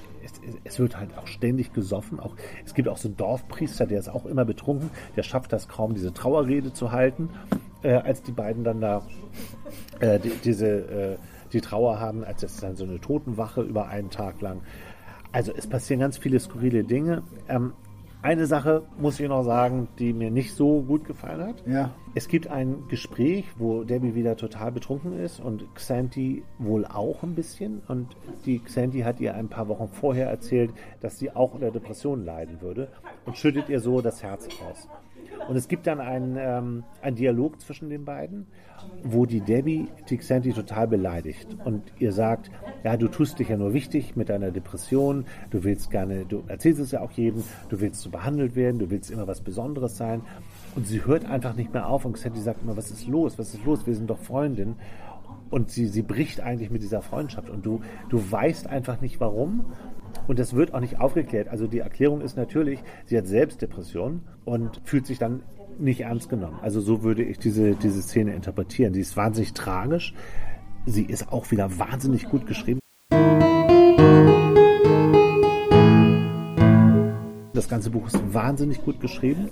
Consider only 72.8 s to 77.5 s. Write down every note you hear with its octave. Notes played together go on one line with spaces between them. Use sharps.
G#2 D#3 E4
E4
F4
G#2 D#3 F#4
G#4
G#4
G#2 D#3 A4
G#4
G#4
A2 E3 G#4
A2 E3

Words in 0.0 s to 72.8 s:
es, es wird halt auch ständig gesoffen. Auch, es gibt auch so einen Dorfpriester, der ist auch immer betrunken, der schafft das kaum, diese Trauerrede zu halten, äh, als die beiden dann da äh, die, diese äh, die Trauer haben, als es dann so eine Totenwache über einen Tag lang. Also es passieren ganz viele skurrile Dinge. Ähm, eine Sache muss ich noch sagen, die mir nicht so gut gefallen hat. Ja. Es gibt ein Gespräch, wo Debbie wieder total betrunken ist und Xanti wohl auch ein bisschen. Und die Xanti hat ihr ein paar Wochen vorher erzählt, dass sie auch unter Depressionen leiden würde und schüttet ihr so das Herz aus. Und es gibt dann einen, ähm, einen Dialog zwischen den beiden, wo die Debbie die Xanti total beleidigt und ihr sagt, ja, du tust dich ja nur wichtig mit deiner Depression, du willst gerne, du erzählst es ja auch jedem, du willst so behandelt werden, du willst immer was Besonderes sein. Und sie hört einfach nicht mehr auf und Xanti sagt immer, was ist los, was ist los, wir sind doch Freundin. Und sie, sie bricht eigentlich mit dieser Freundschaft und du, du weißt einfach nicht warum. Und das wird auch nicht aufgeklärt. Also die Erklärung ist natürlich, sie hat Selbstdepression und fühlt sich dann nicht ernst genommen. Also so würde ich diese, diese Szene interpretieren. Die ist wahnsinnig tragisch. Sie ist auch wieder wahnsinnig gut geschrieben.